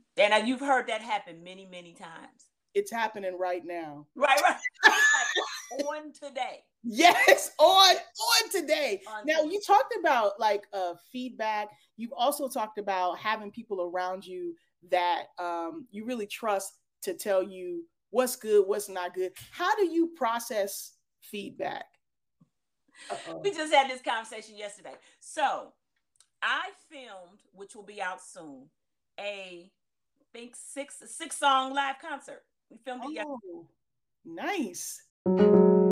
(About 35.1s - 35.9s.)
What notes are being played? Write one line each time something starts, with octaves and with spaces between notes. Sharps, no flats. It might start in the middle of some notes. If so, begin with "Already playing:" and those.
F#3
G#3
F#3